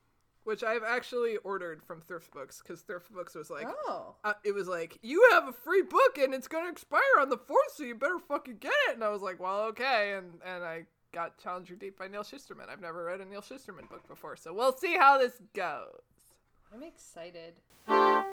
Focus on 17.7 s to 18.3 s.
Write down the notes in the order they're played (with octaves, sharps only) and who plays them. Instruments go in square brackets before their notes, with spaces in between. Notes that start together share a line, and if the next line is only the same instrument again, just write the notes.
[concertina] A3 D4 F4 A4 C5 [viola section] G4